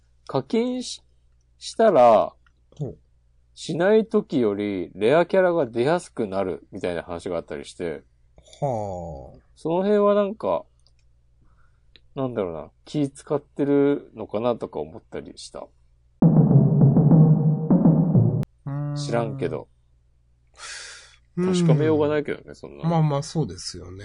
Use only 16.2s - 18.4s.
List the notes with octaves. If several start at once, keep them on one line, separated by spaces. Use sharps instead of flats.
D#3
D3
C3
C3
D3
D#3
F3
D#3
A#2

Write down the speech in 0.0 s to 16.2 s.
課金ししたら、ほう。しない時よりレアキャラが出やすくなるみたいな話があったりして、はあ。その辺はなんか、なんだろうな、気使ってるのかなとか思ったりした。